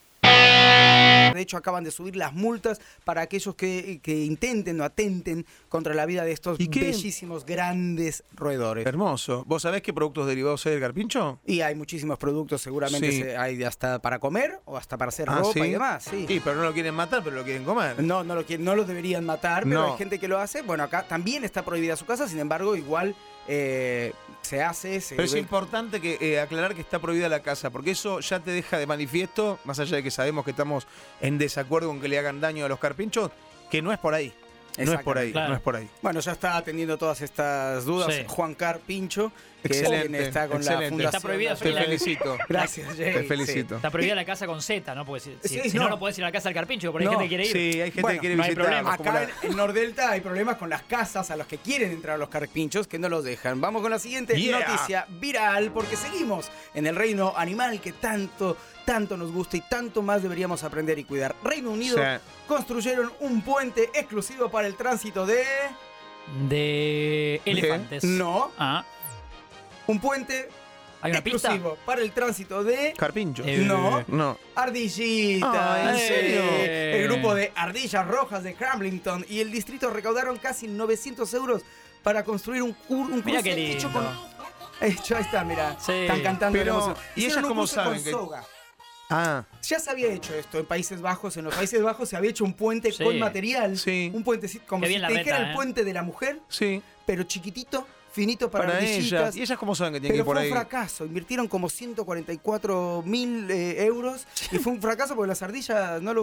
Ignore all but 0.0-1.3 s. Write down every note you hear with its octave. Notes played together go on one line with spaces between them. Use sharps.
B1 B3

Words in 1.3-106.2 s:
De hecho, acaban de subir las multas para aquellos que, que intenten o atenten contra la vida de estos bellísimos, grandes roedores. Hermoso. ¿Vos sabés qué productos derivados hay del carpincho? Y hay muchísimos productos, seguramente Sí. hay hasta para comer o hasta para hacer Ah, ropa ¿sí? y demás. Sí. Pero no lo quieren matar, pero lo quieren comer. No, no lo, quieren- no lo deberían matar, pero No. hay gente que lo hace. Bueno, acá también está prohibida su casa, sin embargo, igual eh, se hace. Se Pero es importante que eh, aclarar que está prohibida la casa, porque eso ya te deja de manifiesto, más allá de que sabemos que estamos en desacuerdo con que le hagan daño a los carpinchos, que no es por ahí. No es por ahí, Claro. no es por ahí. Bueno, ya está atendiendo todas estas dudas Sí. Juan Carpincho, que es Excelente, quien está con excelente. la fundación. Está prohibida Te la- felicito. Gracias, Jay. Te felicito. Está prohibida la casa con Z, ¿no? Porque si, si- Sí, si no, no. no podés ir a la casa del carpincho, porque No. hay gente que quiere ir. Sí, hay gente Bueno, que quiere no hay visitar. como Acá la- en, en Nordelta hay problemas con las casas a los que quieren entrar los carpinchos que no los dejan. Vamos con la siguiente Yeah. noticia viral porque seguimos en el reino animal que tanto, tanto nos gusta y tanto más deberíamos aprender y cuidar. Reino Unido Sí. construyeron un puente exclusivo para el tránsito de... De elefantes. No, Ah, un puente ¿hay una pista? exclusivo para el tránsito de... Carpincho. Eh, No. No. Ardillita, Ah, ¿en ¿en serio? serio? El grupo de ardillas rojas de Cramlington y el distrito recaudaron casi 900 euros para construir un, cur- un Mira cruce qué hecho lindo. con... Hecho, ahí está, mira. Sí. Están cantando Pero. ¿y ellas cómo saben con que- soga. Ah, Ya se había hecho esto en Países Bajos. En los Países Bajos se había hecho un puente Sí. con material. Sí. Un puente como Qué si te dijera el ¿eh? puente de la mujer, sí. pero chiquitito, finito para, Para, ellas. ¿Y ellas cómo saben que tienen que ir por fue ahí? un fracaso. Invirtieron como 144 mil eh, euros y fue un fracaso porque las ardillas no lo